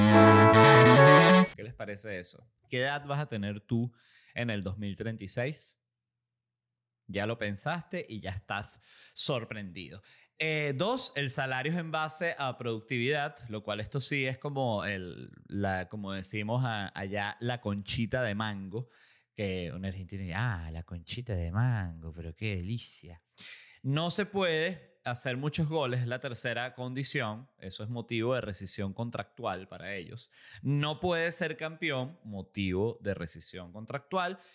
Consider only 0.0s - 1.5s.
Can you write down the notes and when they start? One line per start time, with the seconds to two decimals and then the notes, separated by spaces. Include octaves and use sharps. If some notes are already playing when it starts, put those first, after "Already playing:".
Already playing: G#2
0.10 A3 C#4 E4 A4 E5
0.53 A2 A3 E4 A4
0.63 C#3
0.74 B2
0.85 B2
0.96 C#3 F#4 A4 C#5
1.07 D3
1.18 E3
1.29 F#3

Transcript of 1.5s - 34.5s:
¿Qué les parece eso? ¿Qué edad vas a tener tú en el 2036? Ya lo pensaste y ya estás sorprendido. Eh, dos, el salario es en base a productividad, lo cual esto sí es como, el, la, como decimos allá, la conchita de mango, Que un argentino dice, ah, la conchita de mango, pero qué delicia. No se puede hacer muchos goles, es la tercera condición, eso es motivo de rescisión contractual para ellos. No puede ser campeón, motivo de rescisión contractual.